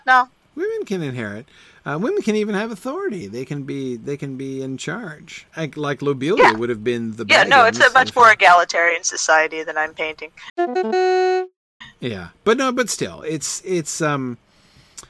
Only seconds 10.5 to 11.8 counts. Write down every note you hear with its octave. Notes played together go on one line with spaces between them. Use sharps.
F4
B3
F#4
A3
F#4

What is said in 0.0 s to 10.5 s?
no. women can inherit uh, women can even have authority they can be they can be in charge like, like lobelia Yeah. would have been the Yeah, no. It's a much more egalitarian society than I'm painting.